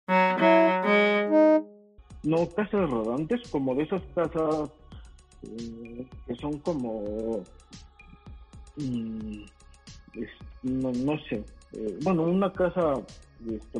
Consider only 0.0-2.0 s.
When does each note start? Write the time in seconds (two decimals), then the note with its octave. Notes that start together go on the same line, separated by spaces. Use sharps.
0.09 F#3
0.39 F#3 E4
0.84 G#3
1.29 D#4